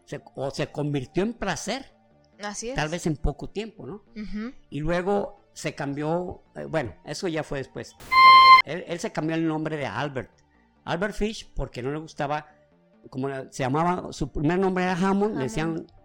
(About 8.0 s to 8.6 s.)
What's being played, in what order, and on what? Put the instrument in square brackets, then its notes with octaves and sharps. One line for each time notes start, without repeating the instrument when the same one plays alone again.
[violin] C6